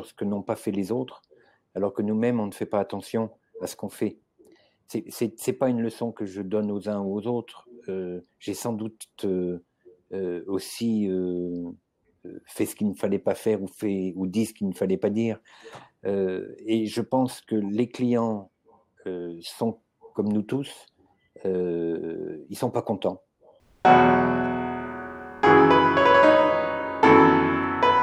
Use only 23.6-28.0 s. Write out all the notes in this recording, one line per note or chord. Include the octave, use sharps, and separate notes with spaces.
E2 B2 F#3 F#4
F#2 C#3 E3 G#4
B4
C#5
B4
C#5
D#4
F#2 E3 B3 A4
B4